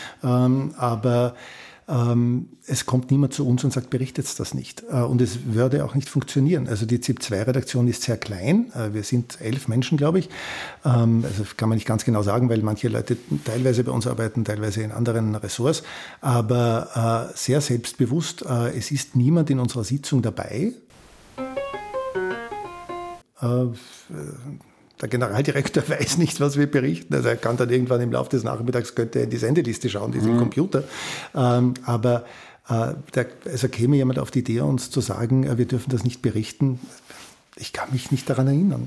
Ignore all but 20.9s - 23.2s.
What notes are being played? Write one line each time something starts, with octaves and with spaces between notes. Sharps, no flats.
C4
C#5
G#4
C5
F#3
A#3
G#4
F4
F4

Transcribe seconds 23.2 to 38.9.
Der Generaldirektor weiß nicht, was wir berichten. Also er kann dann irgendwann im Laufe des Nachmittags könnte er in die Sendeliste schauen, die ist mhm. Computer. Ähm, aber äh, also käme jemand auf die Idee, uns zu sagen, äh, wir dürfen das nicht berichten. Ich kann mich nicht daran erinnern.